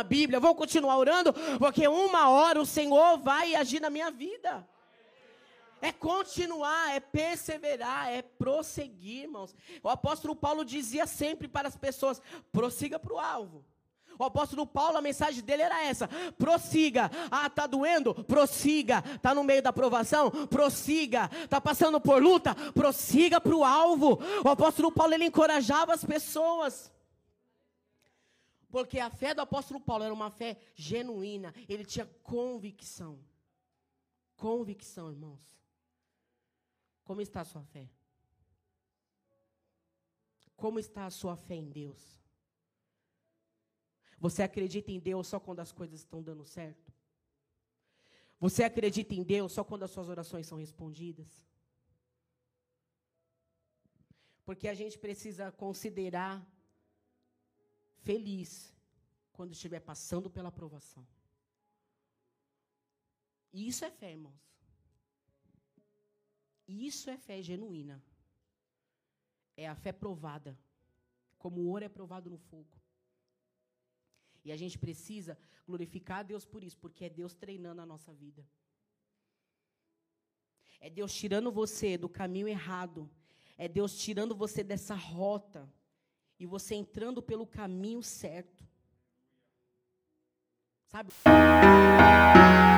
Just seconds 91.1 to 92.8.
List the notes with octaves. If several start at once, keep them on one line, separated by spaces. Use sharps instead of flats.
E2 D#4
G3
E2
F#3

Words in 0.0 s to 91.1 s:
Bíblia, vou continuar orando, porque uma hora o Senhor vai agir na minha vida. É continuar, é perseverar, é prosseguir, irmãos. O apóstolo Paulo dizia sempre para as pessoas: prossiga para o alvo. O apóstolo Paulo, a mensagem dele era essa: prossiga. Ah, tá doendo? Prossiga. Tá no meio da provação? Prossiga. Tá passando por luta? Prossiga para o alvo. O apóstolo Paulo ele encorajava as pessoas. Porque a fé do apóstolo Paulo era uma fé genuína. Ele tinha convicção. Convicção, irmãos. Como está a sua fé? Como está a sua fé em Deus? Você acredita em Deus só quando as coisas estão dando certo? Você acredita em Deus só quando as suas orações são respondidas? Porque a gente precisa considerar feliz quando estiver passando pela aprovação. E isso é fé, irmãos. Isso é fé genuína. É a fé provada. Como o ouro é provado no fogo. E a gente precisa glorificar a Deus por isso, porque é Deus treinando a nossa vida. É Deus tirando você do caminho errado. É Deus tirando você dessa rota. E você entrando pelo caminho certo. Sabe,